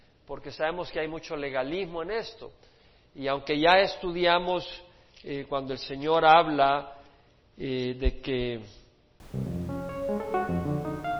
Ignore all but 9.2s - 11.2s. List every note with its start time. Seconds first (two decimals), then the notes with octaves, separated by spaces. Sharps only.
9.34 C2
9.46 F2
9.69 C#4
9.89 C#5
10.09 G#3
10.20 A4
10.34 F#4
10.49 F2
10.65 D3
10.85 D#4
11.04 F5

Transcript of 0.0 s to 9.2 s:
porque sabemos que hay mucho legalismo en esto. Y aunque ya estudiamos eh, cuando el Señor habla eh, de que